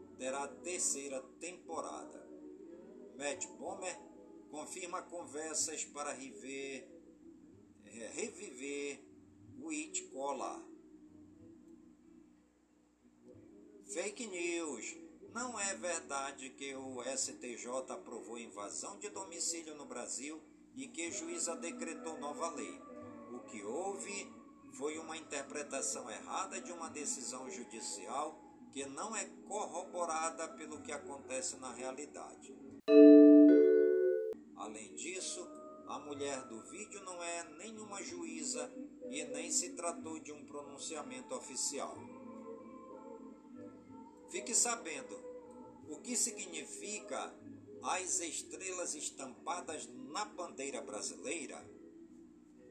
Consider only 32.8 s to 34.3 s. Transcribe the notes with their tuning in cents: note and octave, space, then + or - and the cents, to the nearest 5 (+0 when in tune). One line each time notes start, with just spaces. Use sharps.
D4 +10 A4 +0 E5 -35
F#4 +0 A4 +0 C5 -20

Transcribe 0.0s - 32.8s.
terá a terceira temporada. Matt Bomer confirma conversas para rever, é, reviver Whit Collar. Fake News não é verdade que o STJ aprovou invasão de domicílio no Brasil e que juíza decretou nova lei. O que houve foi uma interpretação errada de uma decisão judicial que não é corroborada pelo que acontece na realidade.